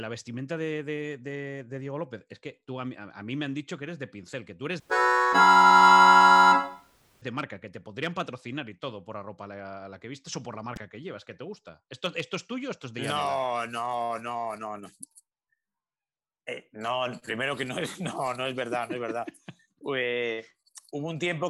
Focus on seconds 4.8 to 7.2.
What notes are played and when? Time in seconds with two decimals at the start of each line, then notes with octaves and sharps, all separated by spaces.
4.91 F#4 A4 B4 C#5
5.34 F#3 C#4 C#5 F5 B5 E6